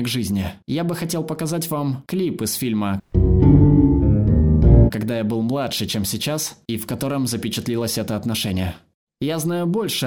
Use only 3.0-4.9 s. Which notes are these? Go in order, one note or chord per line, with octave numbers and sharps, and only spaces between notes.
C2 F#2
G1 D3 C#4 D4
C#2
G#2
D#2
A#1 A#2 C#3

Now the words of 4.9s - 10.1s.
«Когда я был младше, чем сейчас», и в котором запечатлилось это отношение. Я знаю больше